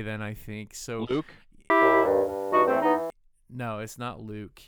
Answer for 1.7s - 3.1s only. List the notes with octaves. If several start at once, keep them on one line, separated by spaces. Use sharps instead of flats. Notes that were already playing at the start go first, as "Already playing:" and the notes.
Already playing: E4 G4
D#2
G2
G2
E2 D#4 F#4
A3 C4
E3
B3 D#4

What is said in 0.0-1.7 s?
Then I think so. Luke.